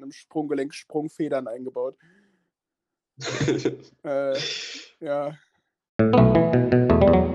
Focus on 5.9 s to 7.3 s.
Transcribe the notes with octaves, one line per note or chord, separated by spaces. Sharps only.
A2
B3
B1 A3
E3
B2
B2
E2 A3
G3
E2
F#3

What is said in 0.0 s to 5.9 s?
einem Sprunggelenk Sprungfedern eingebaut. Äh, ja.